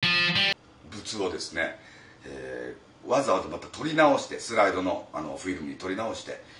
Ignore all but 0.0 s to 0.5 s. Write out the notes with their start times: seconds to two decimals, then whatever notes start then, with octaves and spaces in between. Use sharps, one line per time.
0.03 F3
0.36 G3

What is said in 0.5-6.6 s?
物をですね、えー、わざわざまた撮り直してスライドのあのフィルムに撮り直して